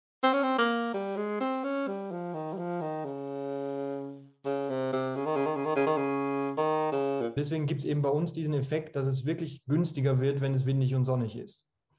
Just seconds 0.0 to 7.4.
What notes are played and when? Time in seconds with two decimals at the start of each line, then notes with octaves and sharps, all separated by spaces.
0.23 C4
0.33 C#4
0.43 C4
0.58 A#3
0.94 G3
1.17 G#3
1.41 C4
1.64 C#4
1.88 G3
2.11 F3
2.34 D#3
2.53 G3
2.58 F3
2.81 D#3
3.05 C#3
4.45 C#3
4.70 C3
4.93 C3
5.16 C#3
5.26 D#3
5.36 C#3
5.46 D#3
5.56 C#3
5.66 D#3
5.76 C#3
5.87 D#3
5.97 C#3
6.57 D#3
6.92 C#3
7.21 A#2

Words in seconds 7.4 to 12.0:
deswegen gibt es eben bei uns diesen Effekt, dass es wirklich günstiger wird, wenn es windig und sonnig ist.